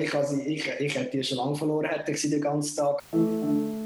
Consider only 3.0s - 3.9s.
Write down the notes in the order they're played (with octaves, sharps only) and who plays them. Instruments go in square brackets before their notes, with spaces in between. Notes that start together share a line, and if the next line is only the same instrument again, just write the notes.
[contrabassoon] E3 [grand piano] A3
[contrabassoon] D3 [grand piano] A3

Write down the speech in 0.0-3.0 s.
Ich, also, ich, ich hätte die schon lange verloren, hätte ich sie den ganzen Tag